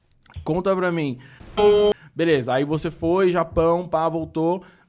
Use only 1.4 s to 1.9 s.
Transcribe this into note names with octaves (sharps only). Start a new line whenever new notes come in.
G#3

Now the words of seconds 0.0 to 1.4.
Conta pra mim.